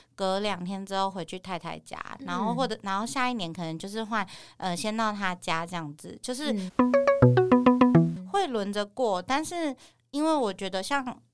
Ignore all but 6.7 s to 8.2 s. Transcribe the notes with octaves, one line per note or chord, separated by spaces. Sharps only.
B3
C#5
C#5
B2
F#4
B3
B3
B3
E3